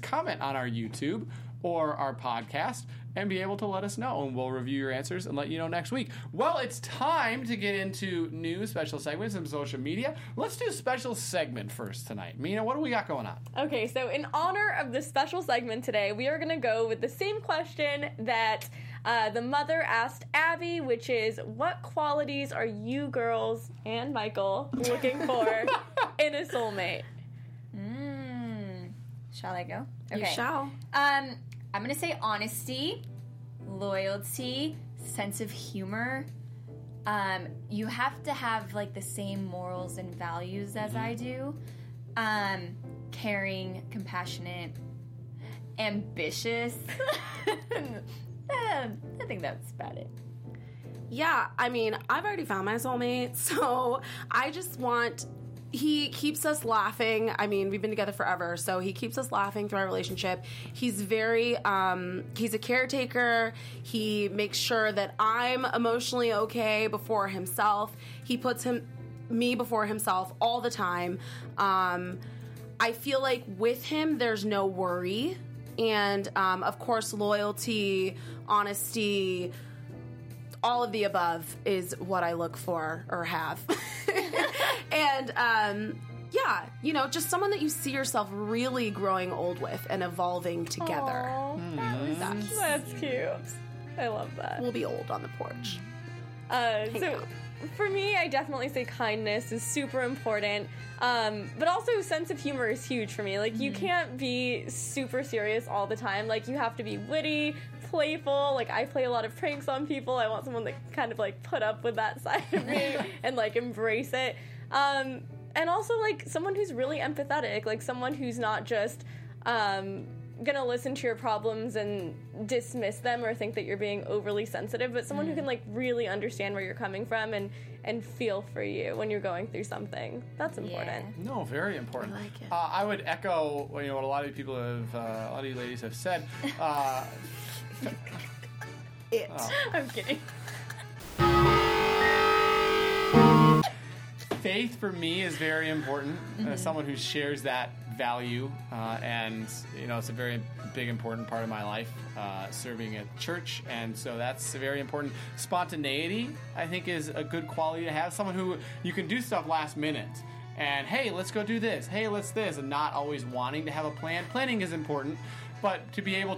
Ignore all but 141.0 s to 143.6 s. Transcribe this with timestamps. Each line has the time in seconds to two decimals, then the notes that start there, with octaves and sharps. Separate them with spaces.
141.19 C#2 C#3
141.45 G4 A4 D#6
142.01 A#6 C7
143.13 D#3 A3 A#3 G4